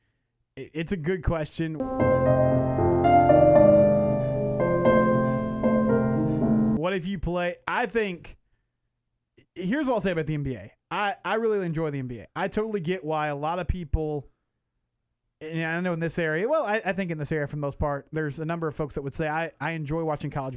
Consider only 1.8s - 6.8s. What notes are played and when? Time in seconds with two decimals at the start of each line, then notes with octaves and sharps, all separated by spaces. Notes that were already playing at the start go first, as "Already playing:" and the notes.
Already playing: C4
2.00 F1 C5
2.26 C3 D#5
2.52 C3
2.78 F2
3.03 D4 F5
3.29 D#3 D5
3.55 G#2 D5
3.82 D#3
4.07 C3
4.34 G#3
4.59 F3 C5
4.85 D2 C5
5.11 C3
5.37 C3
5.63 D2 C5
5.89 C3 A#4
6.15 D#3
6.41 D2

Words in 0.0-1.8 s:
it's a good question.